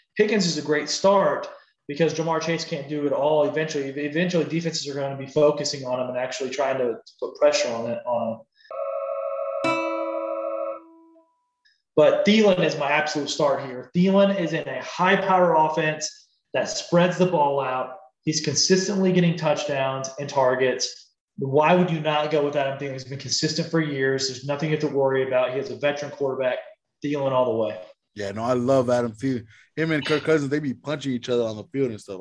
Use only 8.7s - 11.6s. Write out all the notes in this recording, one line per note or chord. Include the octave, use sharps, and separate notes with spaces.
C#5 D#5 E5
E4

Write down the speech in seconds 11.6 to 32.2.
But Thielen is my absolute start here. Thielen is in a high power offense that spreads the ball out. He's consistently getting touchdowns and targets. Why would you not go with Adam Thielen? He's been consistent for years. There's nothing you have to worry about. He has a veteran quarterback, Thielen all the way. Yeah, no, I love Adam Thielen. Him and Kirk Cousins, they be punching each other on the field and stuff.